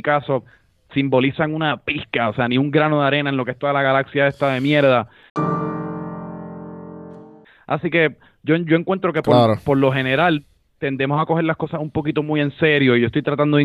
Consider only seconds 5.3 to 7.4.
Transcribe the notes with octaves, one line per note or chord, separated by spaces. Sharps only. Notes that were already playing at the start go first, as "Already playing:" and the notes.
F1 D#3 D6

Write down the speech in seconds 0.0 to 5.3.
caso, simbolizan una pizca, o sea, ni un grano de arena en lo que es toda la galaxia esta de mierda.